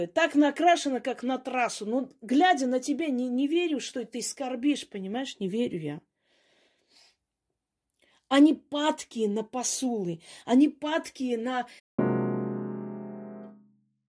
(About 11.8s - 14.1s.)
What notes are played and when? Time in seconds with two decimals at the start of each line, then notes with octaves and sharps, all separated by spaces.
11.98 C3 F3 F#3 G#3 A#3 D4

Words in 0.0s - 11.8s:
Так накрашена, как на трассу. Но глядя на тебя, не, не верю, что ты скорбишь, понимаешь? Не верю я. Они падкие на посулы, они падкие на